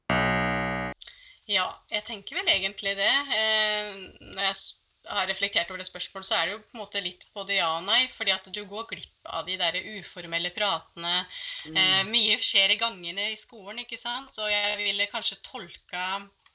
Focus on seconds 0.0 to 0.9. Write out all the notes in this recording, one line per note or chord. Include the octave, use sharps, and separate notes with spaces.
B1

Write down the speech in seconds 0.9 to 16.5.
Ja, jeg tenker vel egentlig det. Eh, når jeg har reflektert over det spørsmålet, så er det jo på en måte litt både ja og nei. Fordi at du går glipp av de der uformelle pratene. Eh, mye skjer i gangene i skolen, ikke sant. Så jeg ville kanskje tolka